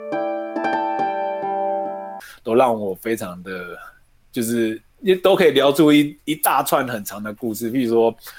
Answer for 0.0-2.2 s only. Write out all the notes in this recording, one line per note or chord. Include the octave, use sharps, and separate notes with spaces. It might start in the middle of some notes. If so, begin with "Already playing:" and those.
Already playing: A3 D5
E4 G5
E4 A5
G5
A5
G3 G5
G3
E4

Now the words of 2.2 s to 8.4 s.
都让我非常的就是。也都可以聊出一一大串很长的故事，譬如说，